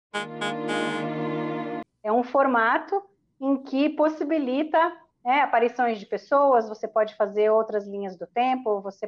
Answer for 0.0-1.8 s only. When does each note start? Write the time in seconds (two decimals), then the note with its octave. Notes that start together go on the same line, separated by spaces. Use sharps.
0.14 D#3 G#3 A#3 D4 F4
0.41 G#3
0.68 G#3